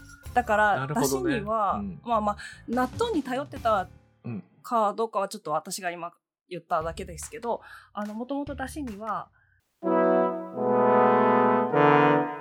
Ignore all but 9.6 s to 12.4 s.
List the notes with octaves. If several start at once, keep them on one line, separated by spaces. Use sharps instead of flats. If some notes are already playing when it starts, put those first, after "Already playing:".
F#3 B3 E4
B2 G#3 A3 B3
D3 E3 B3 A4 A#4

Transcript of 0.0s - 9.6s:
だから、ね。汁には、うん。まあまあ納豆に頼ってたうん。かどうかはちょっと私が今言っただけですけどあのもともと出汁には